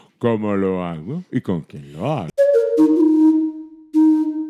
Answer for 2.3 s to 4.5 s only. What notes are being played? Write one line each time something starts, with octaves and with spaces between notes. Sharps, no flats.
C#5
A#4
D#4
F4
D#4
D#4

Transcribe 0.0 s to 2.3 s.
cómo lo hago y con quién lo hago.